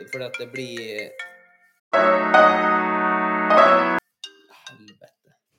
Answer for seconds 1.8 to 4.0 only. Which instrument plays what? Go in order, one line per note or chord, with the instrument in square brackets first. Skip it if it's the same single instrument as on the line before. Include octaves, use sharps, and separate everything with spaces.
[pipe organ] F#3 A3 D#4 F#4 [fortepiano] C#5 E5
[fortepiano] D#5 F#5
D#5
[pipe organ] F#3 B3 E4 [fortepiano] C#5 E5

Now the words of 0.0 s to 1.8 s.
For at det blir